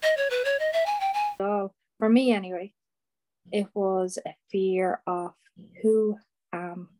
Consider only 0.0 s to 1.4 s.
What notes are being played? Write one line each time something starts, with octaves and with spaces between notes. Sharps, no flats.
D#5
C#5
B4
C#5
D#5
E5
G#5
G5
G#5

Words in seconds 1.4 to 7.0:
all, for me anyway, it was a fear of who am